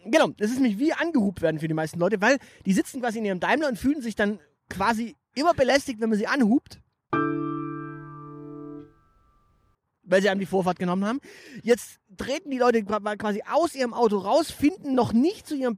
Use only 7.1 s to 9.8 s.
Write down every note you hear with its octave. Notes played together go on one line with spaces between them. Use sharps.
D3 E4 A4 D6 E6 G6